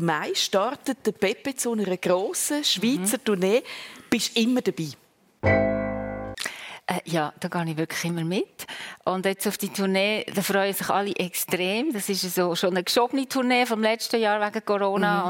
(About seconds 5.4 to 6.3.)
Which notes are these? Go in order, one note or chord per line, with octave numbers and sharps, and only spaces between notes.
G#1 C5 E5 G5 B6 C#7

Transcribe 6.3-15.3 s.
Äh, ja, da gehe ich wirklich immer mit. Und jetzt auf die Tournee, da freuen sich alle extrem. Das ist so schon eine geschobene Tournee vom letzten Jahr wegen Corona mhm.